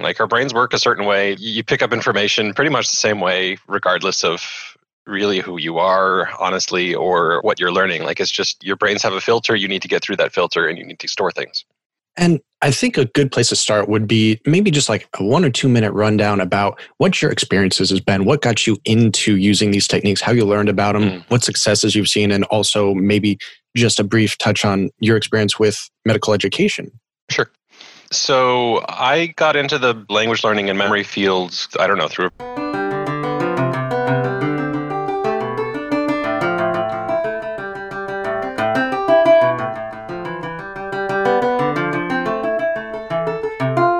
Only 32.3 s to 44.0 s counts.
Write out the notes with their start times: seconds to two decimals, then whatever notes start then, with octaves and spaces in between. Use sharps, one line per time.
32.40 B3
32.57 D4
32.73 G3
32.91 D3
33.06 D3
33.23 B3
33.40 F3
33.57 C3
33.73 C3
33.91 B3
34.07 C3
34.24 G3
34.41 D3
34.58 C4
34.73 D3
34.90 G4
35.08 G4
35.24 A3
35.40 B2
35.57 A4
35.74 D4
35.92 D4
36.08 D4
36.24 A2
36.41 F3
36.58 A2
36.74 A2
36.92 F3
37.08 E4
37.24 A3
37.42 A3
37.58 G3
37.75 G3
37.91 G3
38.08 G3
38.24 A2
38.42 C4
38.58 A2
38.75 C4
38.92 G4
39.08 E4
39.25 E4
39.41 B2
39.59 A2
39.75 A2
39.93 A2
40.09 F3
40.25 E3
40.43 E3
40.59 G3
40.76 G3
40.92 G3
41.09 G3
41.25 B3
41.42 B3
41.59 D3
41.76 F3
41.93 F3
42.10 C4
42.26 A3
42.43 E4
42.59 E4
42.76 A3
42.93 A4
43.10 E3
43.27 A4
43.43 A4
43.60 C3
43.77 F4